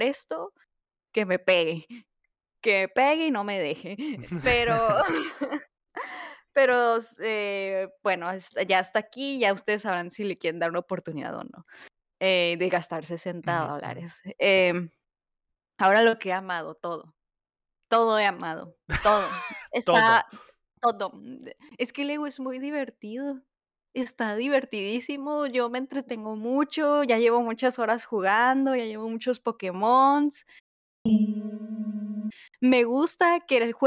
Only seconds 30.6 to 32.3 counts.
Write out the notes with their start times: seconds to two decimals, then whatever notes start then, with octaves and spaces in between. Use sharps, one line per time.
31.05 G#3 A3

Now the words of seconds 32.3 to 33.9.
Me gusta que el